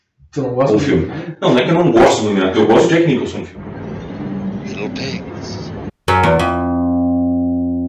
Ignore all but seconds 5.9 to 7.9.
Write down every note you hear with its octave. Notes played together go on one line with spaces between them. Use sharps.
F#2
E2
F2